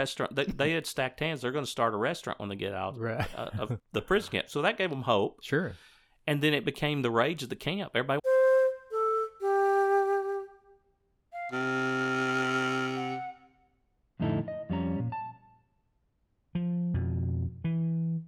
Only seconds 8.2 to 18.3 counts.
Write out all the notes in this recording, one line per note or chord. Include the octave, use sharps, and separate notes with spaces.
C5
A4
G4
F5
C3 F6
F#5
F2 A2 D3 D#4 E4 A4
D#5
F2 G3 C#4 A#5
A#2
A5
F3
F2 B2
E3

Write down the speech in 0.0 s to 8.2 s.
restaurant. They, they had stacked hands. They're going to start a restaurant when they get out Right. uh, of the prison camp. So that gave them hope. Sure. And then it became the rage of the camp. Everybody